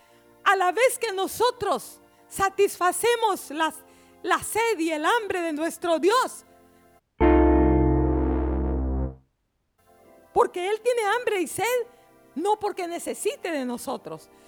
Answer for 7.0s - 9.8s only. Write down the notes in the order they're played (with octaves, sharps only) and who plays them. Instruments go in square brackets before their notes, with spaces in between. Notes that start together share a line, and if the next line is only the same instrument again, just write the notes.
[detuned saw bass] C2 [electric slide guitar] D#4 F4 A4